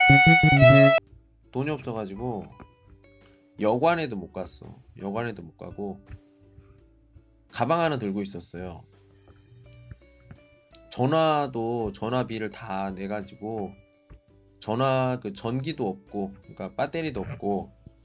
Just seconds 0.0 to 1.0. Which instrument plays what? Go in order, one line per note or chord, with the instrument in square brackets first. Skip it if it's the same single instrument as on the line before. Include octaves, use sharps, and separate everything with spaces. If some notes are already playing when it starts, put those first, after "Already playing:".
Already playing: [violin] F#5
[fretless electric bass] C#3
E3
D#3
C#3
[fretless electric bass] B2 [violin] E5
[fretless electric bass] C#3